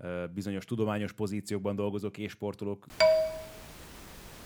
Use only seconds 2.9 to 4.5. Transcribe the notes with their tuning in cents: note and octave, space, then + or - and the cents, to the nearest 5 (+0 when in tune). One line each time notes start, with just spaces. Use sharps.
D#5 +35 B5 +0